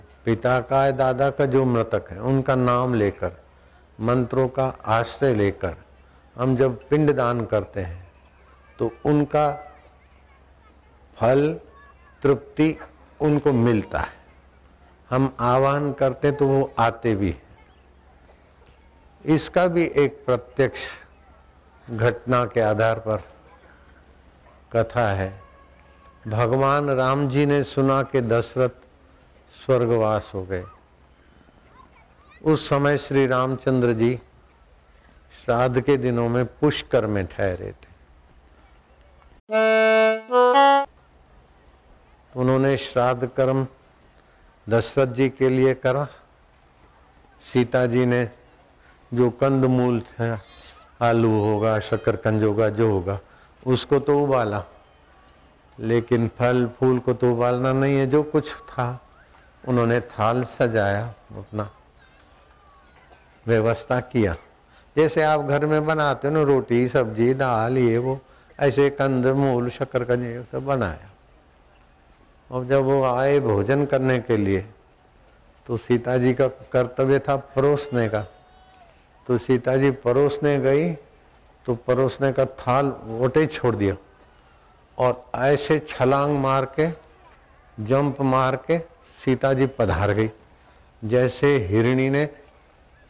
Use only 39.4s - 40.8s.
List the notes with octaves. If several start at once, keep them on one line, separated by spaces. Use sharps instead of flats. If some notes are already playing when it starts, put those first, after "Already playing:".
A3
B3
C#4